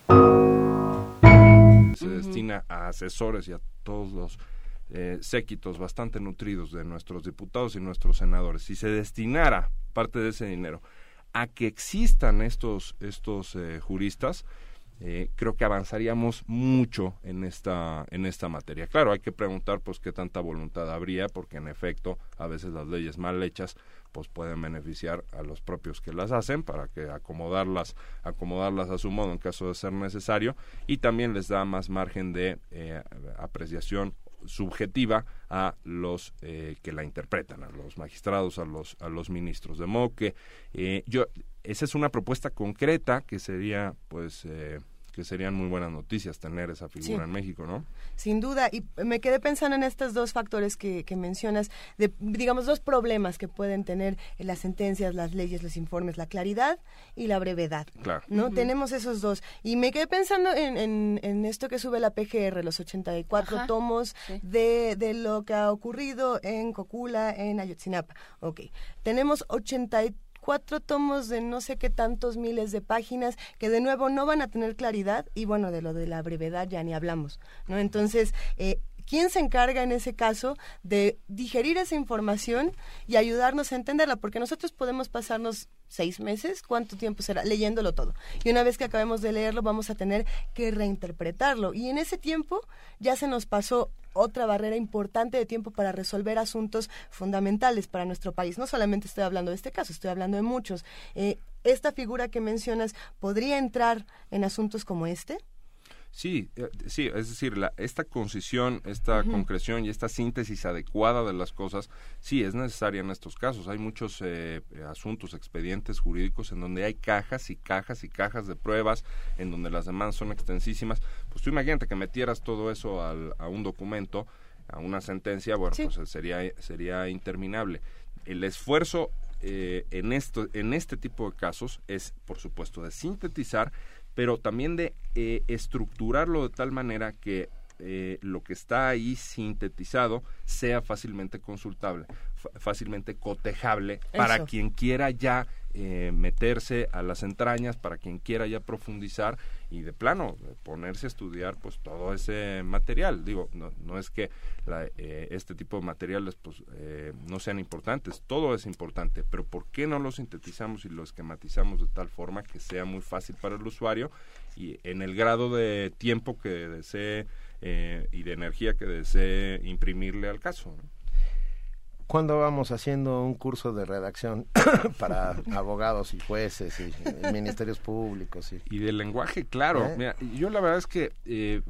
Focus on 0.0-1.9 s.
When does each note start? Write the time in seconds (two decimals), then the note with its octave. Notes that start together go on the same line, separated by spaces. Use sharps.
0.09 G#1 F#4 D#6
1.23 A1 G#2 E4 B5 C#7